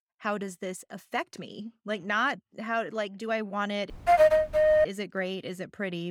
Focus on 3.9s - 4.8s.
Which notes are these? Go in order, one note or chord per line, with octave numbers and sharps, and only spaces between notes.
F5
D#5
D#5
D#5